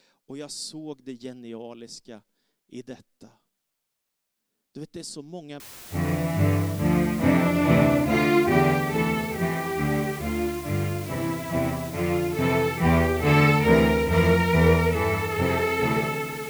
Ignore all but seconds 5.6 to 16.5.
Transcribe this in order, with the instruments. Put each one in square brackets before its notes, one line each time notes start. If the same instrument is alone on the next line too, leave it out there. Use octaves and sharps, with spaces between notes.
[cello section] F2 D3 E3
G2 D3
D2 D3 F3
F2 C3 E3 D4
D2 C3 E3
D2 D3 F4
E2 D3 G4
D2 C3 E3 A4
F2 E3 G4
D2 D3
D2 D3 F4
G2 D3 F4
E2 C3 E3 E4
E2 C3 E3
F2 D3 F4
F2 C3 E3 A4
E2 E3 G4
D2 D3 A4
D2 C3 E3 A#4
F2 E3 A#4
E2 E3
G2 E3 A4
F2 C3 E3
D2 C3 E3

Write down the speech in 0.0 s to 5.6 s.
och jag såg det genialiska i detta. Du vet, det är så många